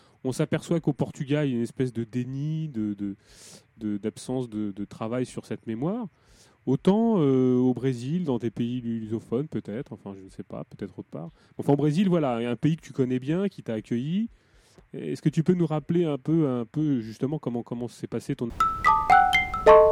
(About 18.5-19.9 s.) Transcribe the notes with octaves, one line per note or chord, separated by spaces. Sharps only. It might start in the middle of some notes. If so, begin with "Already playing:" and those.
E6
A5 D6 D#6 B6
F#5 G5 E6 F#6
C7 G7
E6
A4 D#5 A5 C6 C#6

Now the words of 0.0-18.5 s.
on s'aperçoit qu'au Portugal, il y a une espèce de déni, de, d'absence de, travail sur cette mémoire. Autant euh, au Brésil, dans des pays lusophones, peut-être, enfin, je ne sais pas, peut-être autre part. Enfin, au Brésil, voilà, un pays que tu connais bien, qui t'a accueilli. Est-ce que tu peux nous rappeler un peu, un peu justement comment s'est passé ton